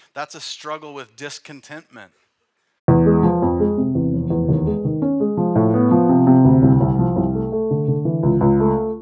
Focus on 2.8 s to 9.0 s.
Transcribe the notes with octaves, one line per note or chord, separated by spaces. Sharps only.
E2
G#3
F3
F2
G#3
C3
E2
F1
E2
D#2
G#3
D#3
C#4
G#3
F3
A2
B3
F3
C3
C3
D2
C2
C2
F3
C2
A3
A3
D3
D3
E3
C#2
C#2
A3